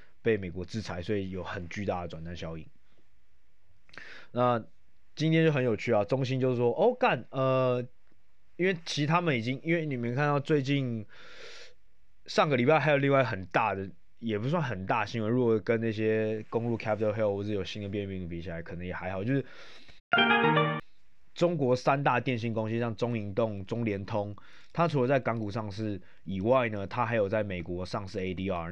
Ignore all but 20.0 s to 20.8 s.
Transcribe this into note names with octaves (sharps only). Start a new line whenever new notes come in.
F5
A#3 G4 G5
G#4 G#5
D#3 A#4 A#5
D5 D6